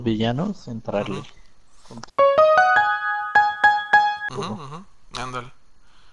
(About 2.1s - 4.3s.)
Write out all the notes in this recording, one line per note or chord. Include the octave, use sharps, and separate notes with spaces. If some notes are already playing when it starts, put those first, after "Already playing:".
C#5 C#6
D#5 D#6
F#5 F#6
G#5 G#6
G#5 G#6
G#5 G#6
G#5 G#6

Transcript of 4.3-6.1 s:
Ándale.